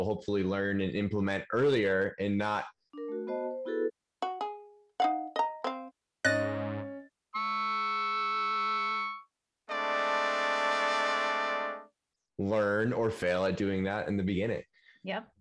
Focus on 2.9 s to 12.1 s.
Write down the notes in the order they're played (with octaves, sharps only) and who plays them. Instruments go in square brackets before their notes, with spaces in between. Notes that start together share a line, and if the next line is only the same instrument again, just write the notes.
[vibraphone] D4 A#4
A3 F#4
B3 F#4 C5 D#5 A5
C5
B3 E4 F#4 G#4 A4 B4
[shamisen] F#4
G#4
D#4 F5 F#5
D#5 A#5
C4 F5
[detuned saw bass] G#2 [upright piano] C#4 A6 [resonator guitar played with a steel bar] D#5 [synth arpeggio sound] F#6 A#6
[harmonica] C#6 E6
[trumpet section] G#3 A3 C4 D4 D5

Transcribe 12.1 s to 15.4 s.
learn or fail at doing that in the beginning. Yep.